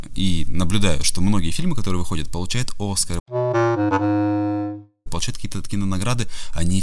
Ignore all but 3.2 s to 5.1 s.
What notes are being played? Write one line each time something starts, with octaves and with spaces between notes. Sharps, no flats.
B2
A#2
G#2
G2
G#2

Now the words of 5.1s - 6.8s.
получают какие-то такие награды, они